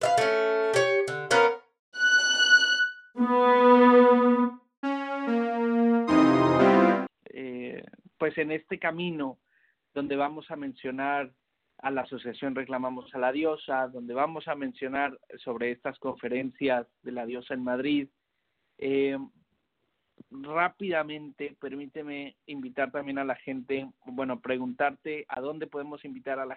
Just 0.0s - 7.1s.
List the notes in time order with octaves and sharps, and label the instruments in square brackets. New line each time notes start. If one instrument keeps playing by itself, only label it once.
[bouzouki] B4 E5 F5
A3 C#4
G4 C#5
D3
B3 C#4 A#4 F5
[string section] F#6
B3
[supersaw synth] C#4
A#3
F2 C3 E3 D#4 C6 D#6
G3 B3 C4 E4 F4 G4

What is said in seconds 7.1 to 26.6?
eh, pues en este camino donde vamos a mencionar a la asociación Reclamamos a la Diosa, donde vamos a mencionar sobre estas conferencias de la diosa en Madrid, eh, rápidamente permíteme invitar también a la gente, bueno, preguntarte a dónde podemos invitar a la